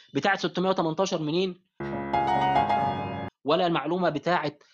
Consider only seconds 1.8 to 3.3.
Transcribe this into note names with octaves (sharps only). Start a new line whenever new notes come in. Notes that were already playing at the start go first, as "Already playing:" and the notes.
Already playing: C#2
C#3
C#2 F5 G#5
F#5 A#5
C#3
F#5 A#5
G#1 F5 G#5
F5 G#5
F#2 C#3
G#1